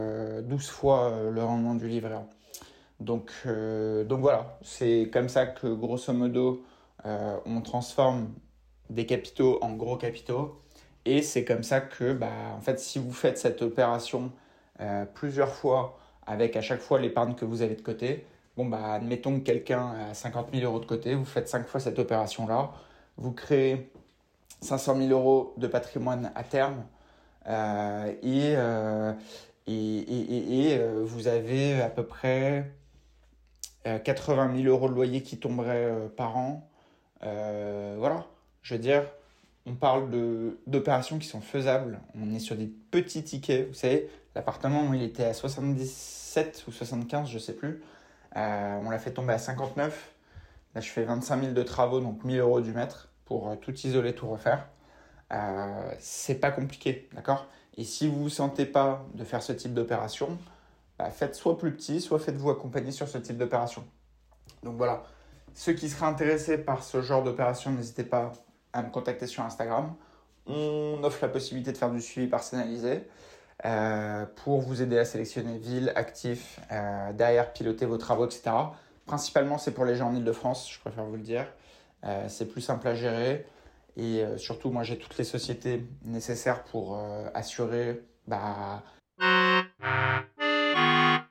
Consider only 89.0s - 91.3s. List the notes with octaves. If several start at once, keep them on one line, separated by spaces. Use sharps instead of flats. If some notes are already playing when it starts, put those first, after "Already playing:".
F#3 F#4 C5 A#5 C6 F#6
G#2 C3
D4 G#4 D5
D#3 B3 F4 G#4 C#6